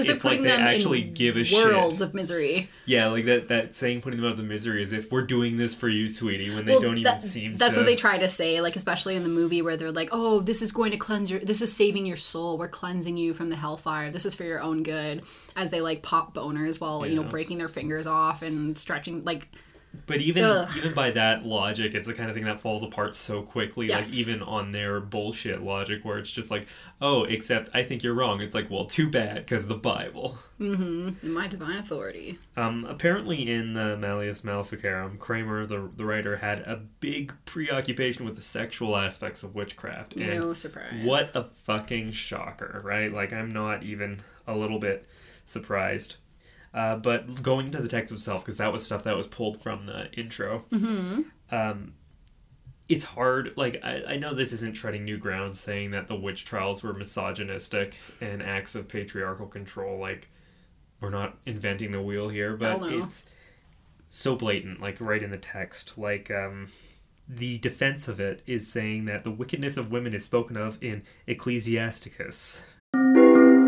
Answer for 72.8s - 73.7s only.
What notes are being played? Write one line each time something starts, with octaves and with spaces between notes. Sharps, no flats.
C4
E4 G4 B4
C4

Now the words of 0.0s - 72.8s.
they're it's like putting they them actually in give a worlds shit. of misery. Yeah, like that. That saying putting them out of the misery is if we're doing this for you, sweetie, when they don't even that- seem. that's to, what they try to say, like especially in the movie where they're like, "Oh, this is going to cleanse your, this is saving your soul. We're cleansing you from the hellfire. This is for your own good." As they like pop boners while you know breaking their fingers off and stretching, like But even Ugh. even by that logic, it's the kind of thing that falls apart so quickly. Yes. Like even on their bullshit logic, where it's just like, oh, except I think you're wrong. It's like, well, too bad because the Bible. Mm-hmm. My divine authority. Um, apparently, in the Malleus Maleficarum, Kramer, the the writer, had a big preoccupation with the sexual aspects of witchcraft. And No surprise. What a fucking shocker, right? Like, I'm not even a little bit surprised. Uh, but going to the text itself, because that was stuff that was pulled from the intro. Mm-hmm. Um, it's hard. Like, I, I know this isn't treading new ground saying that the witch trials were misogynistic and acts of patriarchal control. Like, we're not inventing the wheel here, but no. it's so blatant, like right in the text. Like, um, the defense of it is saying that the wickedness of women is spoken of in Ecclesiasticus